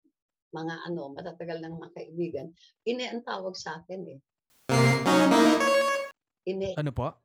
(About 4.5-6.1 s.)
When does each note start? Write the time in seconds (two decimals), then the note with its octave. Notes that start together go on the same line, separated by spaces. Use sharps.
4.69 C3 A#3 C7
5.06 F#3 C#4 D#4
5.31 A#3 D#4 E4
5.60 C#5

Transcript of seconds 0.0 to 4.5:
mga ano, matatagal ng mga kaibigan, ine ang tawag sa akin eh.